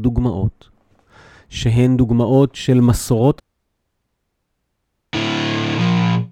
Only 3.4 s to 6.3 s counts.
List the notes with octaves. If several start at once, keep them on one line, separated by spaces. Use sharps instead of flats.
A2 D3 E4
A#2 F3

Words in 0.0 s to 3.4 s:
דוגמאות, שהן דוגמאות של מסורות